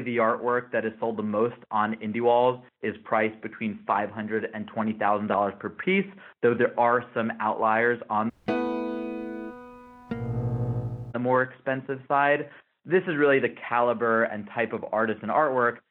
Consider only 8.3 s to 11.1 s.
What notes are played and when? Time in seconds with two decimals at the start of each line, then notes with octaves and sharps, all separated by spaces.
8.48 A3 B3 E4
10.11 A1 B2 A#3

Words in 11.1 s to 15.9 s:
the more expensive side. This is really the caliber and type of artist and artwork